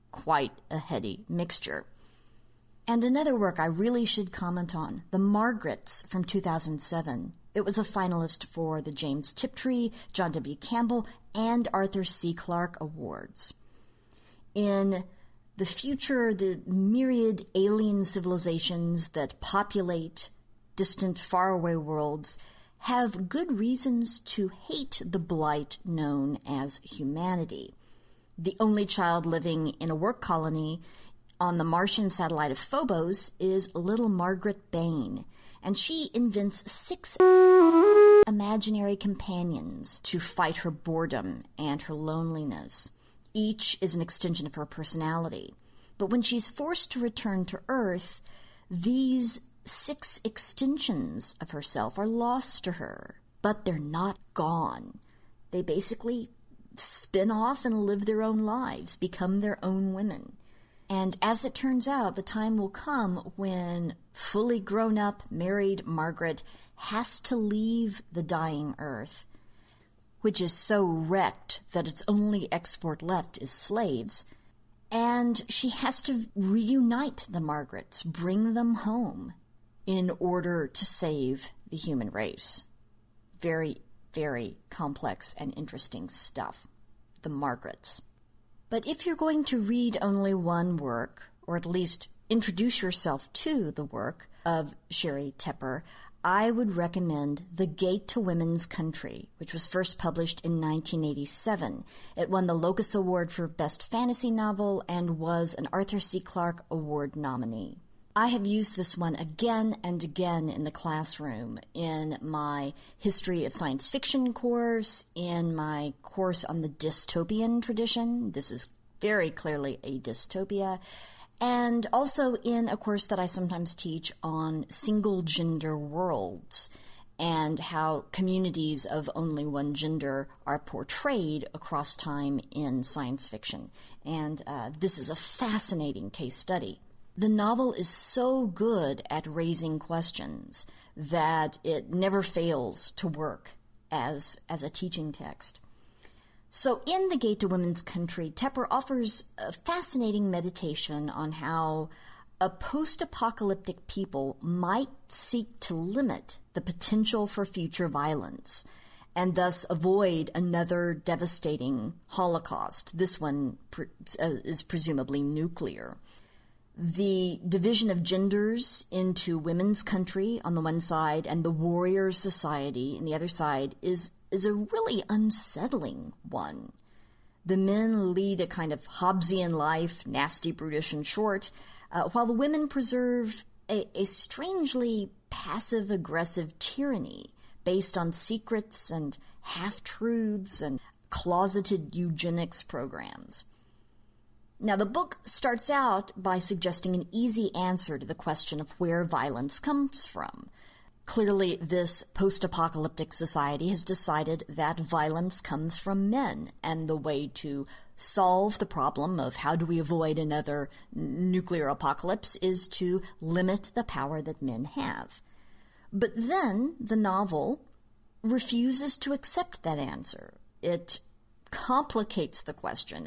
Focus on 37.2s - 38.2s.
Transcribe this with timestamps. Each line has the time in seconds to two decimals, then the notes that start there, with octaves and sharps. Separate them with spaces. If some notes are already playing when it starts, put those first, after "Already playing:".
Already playing: F#4
37.61 E4
37.72 E4
37.83 G#4
37.94 G#4